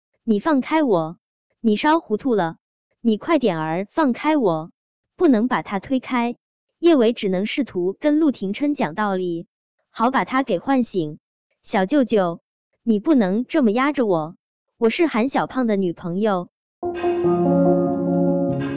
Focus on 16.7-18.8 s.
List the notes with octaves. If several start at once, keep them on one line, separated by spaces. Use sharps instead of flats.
F4
F4
F3
C#4
F4
F3
C#4
C#4
C#3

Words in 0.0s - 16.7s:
你放开我！你烧糊涂了，你快点儿放开我！不能把他推开。叶伟只能试图跟陆廷琛讲道理，好把他给唤醒。小舅舅，你不能这么压着我，我是韩小胖的女朋友，